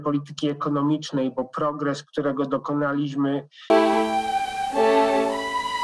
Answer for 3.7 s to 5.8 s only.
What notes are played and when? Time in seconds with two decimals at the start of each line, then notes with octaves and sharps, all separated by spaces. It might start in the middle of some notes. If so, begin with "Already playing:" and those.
Already playing: A3 E4 G4
3.84 G5
4.74 A3 C#4 G4 A5
5.34 B5